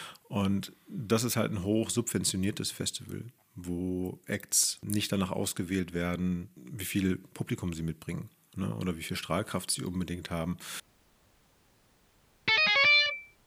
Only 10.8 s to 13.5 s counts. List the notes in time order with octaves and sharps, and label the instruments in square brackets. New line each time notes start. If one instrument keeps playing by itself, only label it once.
[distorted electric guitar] A4
D#5
G#4
C#5
D5